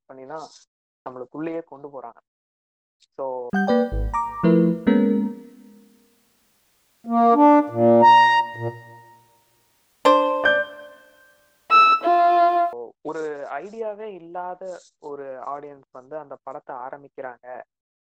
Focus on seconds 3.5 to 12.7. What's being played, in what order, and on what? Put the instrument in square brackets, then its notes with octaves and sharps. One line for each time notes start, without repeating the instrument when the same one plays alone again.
[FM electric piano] G3 F#5 G6
A#3 B4 D5 G5
G#1
A#5 D6
F3 A3 E4 A#4 B4
G#3 A#3 B3 C#4 A#4
[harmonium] A#3
D4
A#2
A#5
A#2
[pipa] D4 C5
[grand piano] D5 G6
[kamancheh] E6
F4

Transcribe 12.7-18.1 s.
ஒரு ஐடியாவே இல்லாத ஒரு ஆடியன்ஸ் வந்து அந்த படத்தை ஆரம்பிக்கிறாங்க.